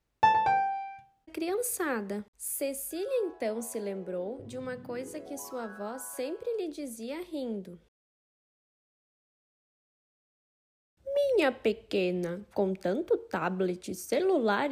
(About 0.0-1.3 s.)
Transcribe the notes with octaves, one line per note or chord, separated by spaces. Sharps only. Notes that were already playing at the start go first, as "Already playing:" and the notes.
A5
A5
G5